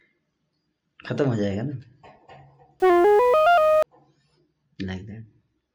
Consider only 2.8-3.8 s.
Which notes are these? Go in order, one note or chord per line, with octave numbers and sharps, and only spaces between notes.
F#4
F4
G#4
B4
D#5
F5
D#5